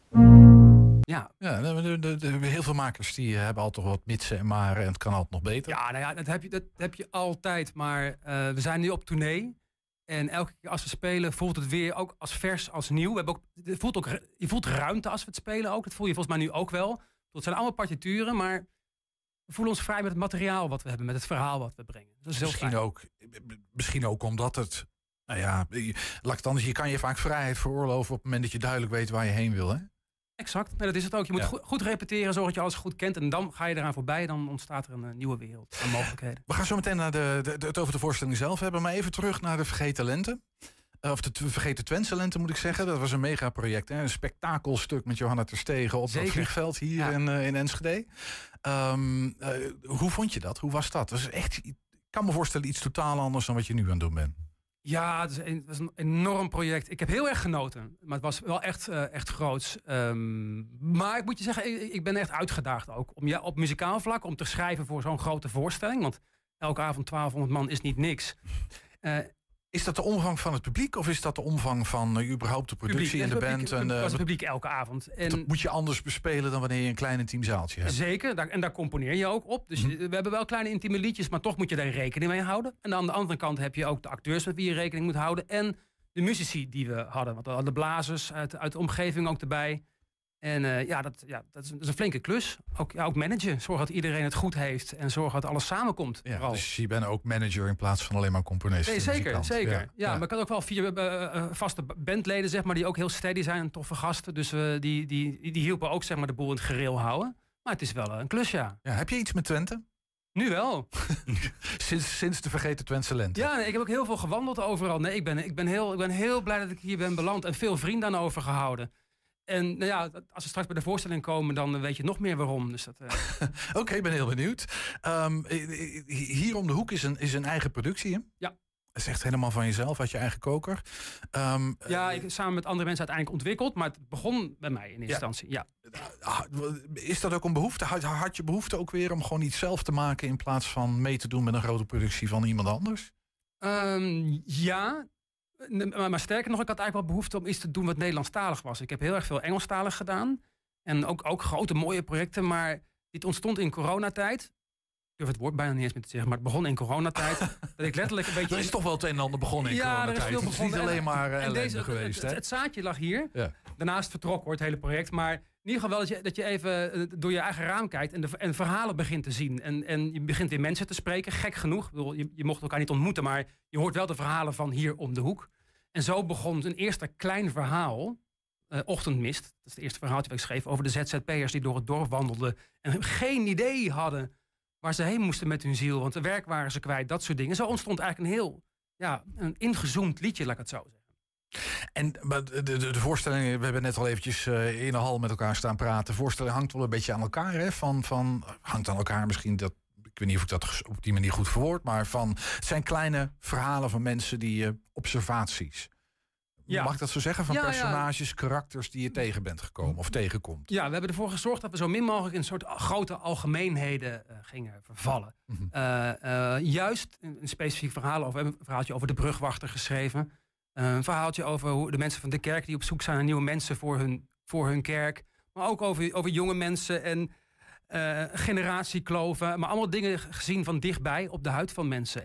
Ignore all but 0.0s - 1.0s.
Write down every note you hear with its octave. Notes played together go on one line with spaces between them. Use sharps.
A#1 A#2 A#3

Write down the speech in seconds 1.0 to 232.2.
Ja. Ja, de, de, de- de- heel veel makers die hebben altijd wat mitsen en maren en het kan altijd nog beter. Ja, nou ja, dat heb je, dat heb je altijd. Maar eh, we zijn nu op tournee. En elke keer als we spelen voelt het weer ook als vers, als nieuw. We hebben ook, het voelt ook, je voelt ruimte als we het spelen ook. Dat voel je volgens mij nu ook wel. Het zijn allemaal partituren, maar we voelen ons vrij met het materiaal wat we hebben. Met het verhaal wat we brengen. Dat is misschien, ook, misschien ook omdat het. Nou ja, laat ik het anders. Je kan je vaak vrijheid veroorloven op het moment dat je duidelijk weet waar je heen wil. Hè? Exact, nee, dat is het ook. Je moet Ja. goed, goed repeteren, zorg dat je alles goed kent. En dan ga je eraan voorbij. Dan ontstaat er een eh, nieuwe wereld aan mogelijkheden. We gaan zo meteen naar de, de, de- het over de voorstelling zelf hebben. Maar even terug naar de Vergeten Lente. Eh, Of de Vergeten Twentse Lente moet ik zeggen. Dat was een megaproject. Hè? Een spektakelstuk met Johanna Terstegen op Zeker. het vliegveld hier Ja. in, eh, in Enschede. Ehm, eh, hoe vond je dat? Hoe was dat? Dat is echt, ik kan me voorstellen iets totaal anders dan wat je nu aan het doen bent. Ja, het is een, enorm project. Ik heb heel erg genoten. Maar het was wel echt, eh, echt groots. Ehm, maar ik moet je zeggen, ik, ben echt uitgedaagd ook. Om, ja, op muzikaal vlak, om te schrijven voor zo'n grote voorstelling. Want elke avond 1200 man is niet niks. Eh, Is dat de omvang van het publiek of is dat de omvang van eh, überhaupt de productie en de band? En, het eh, was het publiek elke avond. En dat moet je anders bespelen dan wanneer je een klein intiem zaaltje hebt. Zeker, daar, en daar componeer je ook op. Dus Mhm. we hebben wel kleine intieme liedjes, maar toch moet je daar rekening mee houden. En aan de andere kant heb je ook de acteurs met wie je rekening moet houden. En de muzici die we hadden. Want we hadden de blazers uit, uit de omgeving ook erbij. En eh, ja, dat, ja dat, is, dat is een flinke klus. Ook, ja, ook managen. Zorg dat iedereen het goed heeft. En zorg dat alles samenkomt. Ja, vooral. dus je bent ook manager in plaats van alleen maar componist. Nee, zeker, muzikant. zeker. Ja, maar ik had ook wel vier eh, eh, vaste bandleden, zeg maar, die ook heel steady zijn en toffe gasten. Dus eh, die, die, die hielpen ook zeg maar, de boel in het gereel houden. Maar het is wel een klus, ja. Ja, heb je iets met Twente? Nu wel. sinds, sinds de vergeten Twentse lente. Ja, nee, ik heb ook heel veel gewandeld overal. Nee, ik ben, ik, ben heel, ik ben heel blij dat ik hier ben beland en veel vrienden aan overgehouden. En nou ja, als we straks bij de voorstelling komen, dan weet je nog meer waarom. Dus dat, eh, Oké, ik ben heel benieuwd. Ehm, hier om de hoek is een, is een eigen productie, hè? Ja. Dat is echt helemaal van jezelf, uit je eigen koker. Ehm, ja, ik samen met andere mensen uiteindelijk ontwikkeld, maar het begon bij mij in eerste instantie. Ja. Ah, is dat ook een behoefte? Had, had je behoefte ook weer om gewoon iets zelf te maken in plaats van mee te doen met een grote productie van iemand anders? Ehm, ja, maar, maar, sterker nog, ik had eigenlijk wel behoefte om iets te doen wat Nederlandstalig was. Ik heb heel erg veel Engelstalig gedaan. En ook, ook grote mooie projecten. Maar dit ontstond in coronatijd. Ik durf het woord bijna niet eens meer te zeggen, maar het begon in coronatijd. dat ik letterlijk een beetje. Er is toch wel het een en ander begonnen in ja, coronatijd. Er is, veel het is niet alleen maar uh, deze, geweest. Het, het, zaadje lag hier. Ja. Daarnaast vertrok hoor, het hele project. Maar in ieder geval wel dat je, dat je even eh, door je eigen raam kijkt en, de, en verhalen begint te zien. En, en je begint weer mensen te spreken, gek genoeg. Je, je mocht elkaar niet ontmoeten, maar je hoort wel de verhalen van hier om de hoek. En zo begon een eerste klein verhaal, uh, Ochtendmist. Dat is het eerste verhaaltje dat ik schreef over de ZZP'ers die door het dorp wandelden. En geen idee hadden waar ze heen moesten met hun ziel. Want de werk waren ze kwijt, dat soort dingen. Zo ontstond eigenlijk een heel ja, een ingezoomd liedje, laat ik het zo zeggen. En de, de, de, voorstelling, we hebben net al eventjes uh, in de hal met elkaar staan praten. De voorstelling hangt wel een beetje aan elkaar. Hè? Van, van, hangt aan elkaar misschien dat ik weet niet of ik dat op die manier goed verwoord, maar van het zijn kleine verhalen van mensen die uh, observaties. Ja. Mag ik dat zo zeggen? Van personages, karakters die je tegen bent gekomen of tegenkomt. Ja, we hebben ervoor gezorgd dat we zo min mogelijk in een soort grote algemeenheden uh, gingen vervallen. Mm -hmm. uh, juist een, een, specifiek verhaal over een verhaaltje over de brugwachter geschreven. Een verhaaltje over hoe de mensen van de kerk die op zoek zijn naar nieuwe mensen voor hun, voor hun kerk. Maar ook over, over jonge mensen en uh, generatiekloven. Maar allemaal dingen gezien van dichtbij op de huid van mensen.